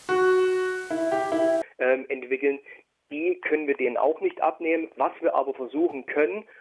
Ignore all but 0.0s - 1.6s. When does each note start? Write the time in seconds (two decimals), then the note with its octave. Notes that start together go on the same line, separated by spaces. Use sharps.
0.09 F#4
0.91 E4
1.11 G4
1.32 E4